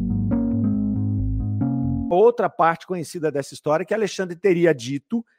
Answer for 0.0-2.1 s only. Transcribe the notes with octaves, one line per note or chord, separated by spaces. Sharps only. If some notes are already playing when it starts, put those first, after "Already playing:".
Already playing: G#1 F#3 A#3
G#2
G#1 A#3 C#4
G#2
G#3 C4
G#1
G#2
G#1
G#2
C3 A#3 C#4
F1